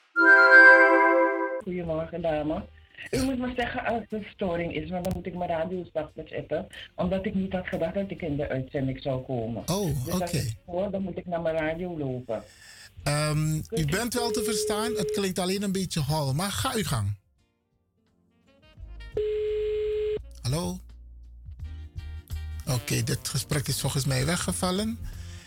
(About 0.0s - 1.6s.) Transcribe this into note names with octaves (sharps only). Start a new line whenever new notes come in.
E4 G4 C5 F6
G6
F6
G6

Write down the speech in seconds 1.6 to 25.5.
Goedemorgen, dame. U moet me zeggen als er storing is, maar dan moet ik mijn radio zachtjes zetten. Omdat ik niet had gedacht dat ik in de uitzending zou komen. Oh, dus oké. ik hoor, dan moet ik naar mijn radio lopen. Ehm, u bent wel te verstaan, het klinkt alleen een beetje hol, maar ga uw gang. Hallo? Oké, dit gesprek is volgens mij weggevallen.